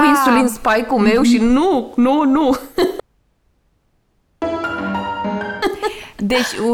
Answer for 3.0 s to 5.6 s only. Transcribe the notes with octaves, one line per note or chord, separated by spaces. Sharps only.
E4
F6
G2
A#5
G#3
G6